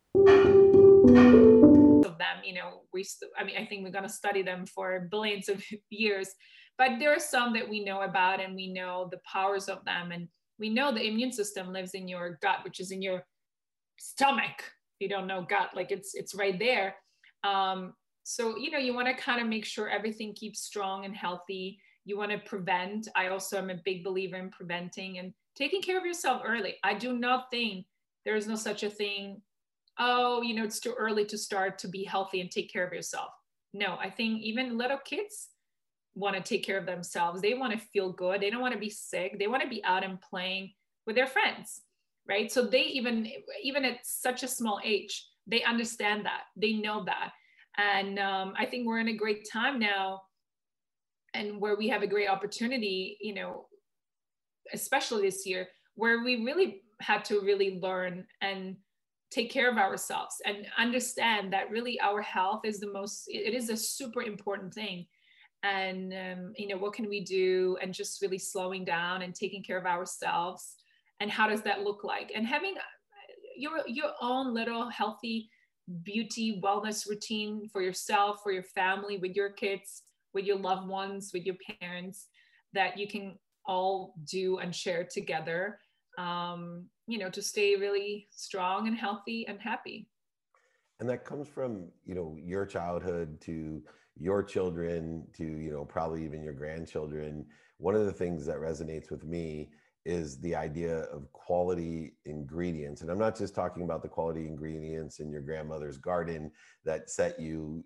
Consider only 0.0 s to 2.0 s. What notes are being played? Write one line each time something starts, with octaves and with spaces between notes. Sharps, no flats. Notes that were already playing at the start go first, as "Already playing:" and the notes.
G4
G4
G4
B3
A4
D4